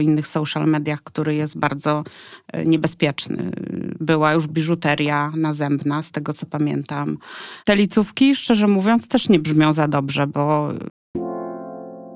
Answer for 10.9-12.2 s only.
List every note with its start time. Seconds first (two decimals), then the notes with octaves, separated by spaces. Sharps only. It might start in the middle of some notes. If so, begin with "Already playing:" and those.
11.15 F3 A3 C4 C#4 F4 F#4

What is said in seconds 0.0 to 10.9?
innych social mediach, który jest bardzo e, niebezpieczny. Była już biżuteria nazębna, z tego co pamiętam. Te licówki, szczerze mówiąc, też nie brzmią za dobrze, bo...